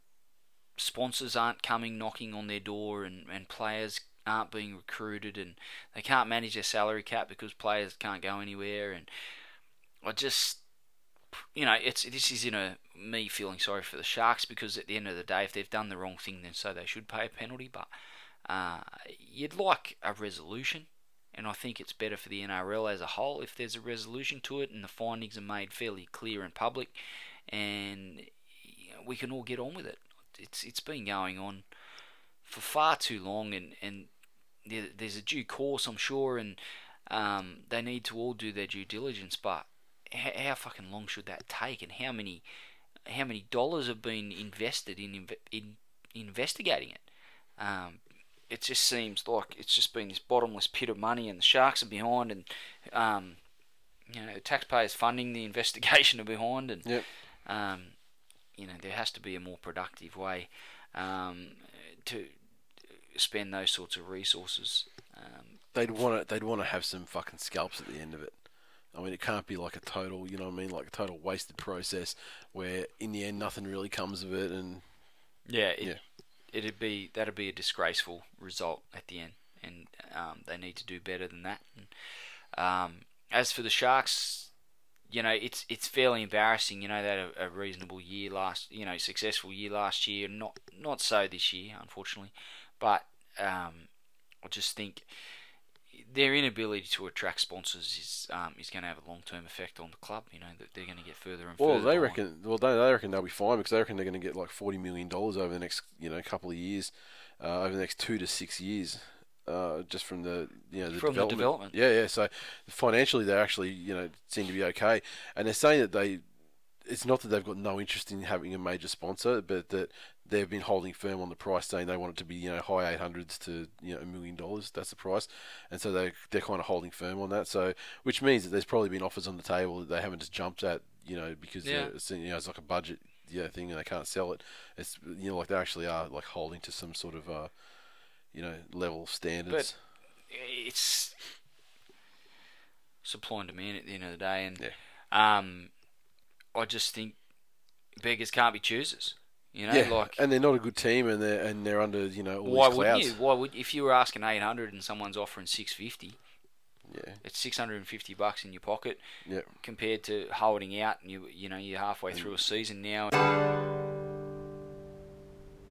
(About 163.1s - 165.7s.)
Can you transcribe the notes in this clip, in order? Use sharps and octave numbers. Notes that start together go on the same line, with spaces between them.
D3 G3 G#4 B4 F#5 A5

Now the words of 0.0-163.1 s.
sponsors aren't coming knocking on their door, and, and players aren't being recruited and they can't manage their salary cap because players can't go anywhere. And I just you know it's this is in a me feeling sorry for the Sharks because at the end of the day if they've done the wrong thing then so they should pay a penalty. But uh, you'd like a resolution. And I think it's better for the NRL as a whole if there's a resolution to it and the findings are made fairly clear and public and we can all get on with it. It's it's been going on for far too long and and there's a due course, I'm sure, and um, they need to all do their due diligence. But how, how, fucking long should that take? And how many how many dollars have been invested in in investigating it? Um, it just seems like it's just been this bottomless pit of money, and the sharks are behind, and um, you know, taxpayers funding the investigation are behind, and yep. um, you know, there has to be a more productive way um, to spend those sorts of resources. Um, they'd want to. They'd want to have some fucking scalps at the end of it. I mean, it can't be like a total, you know what I mean, like a total wasted process where in the end nothing really comes of it, and yeah, it, yeah, it'd be that'd be a disgraceful result at the end, and um, they need to do better than that. And, um, as for the Sharks, you know, it's it's fairly embarrassing. You know, they had a, a, reasonable year last, you know, successful year last year. Not not so this year, unfortunately. But um, I just think their inability to attract sponsors is um, is going to have a long term effect on the club. You know that they're going to get further and well, further. Well, they reckon. Well, they, they reckon they'll be fine because they reckon they're going to get like forty million dollars over the next you know couple of years, uh, over the next two to six years. Uh, just from the you know the from development. the development, yeah, yeah. So financially, they actually you know seem to be okay, and they're saying that they it's not that they've got no interest in having a major sponsor, but that they've been holding firm on the price, saying they want it to be you know high eight hundreds to you know a million dollars. That's the price, and so they they're kind of holding firm on that. So which means that there's probably been offers on the table that they haven't just jumped at, you know, because yeah. it's, you know it's like a budget yeah thing and they can't sell it. It's you know like they actually are like holding to some sort of uh you know level standards. But it's supply and demand at the end of the day, and yeah. um I just think beggars can't be choosers. You know, yeah, like and they're not a good team, and they're and they're under you know all why these wouldn't you? Why would if you were asking eight hundred and someone's offering six fifty? Yeah, it's six hundred and fifty bucks in your pocket. Yeah, compared to holding out, and you you know you're halfway through a season now,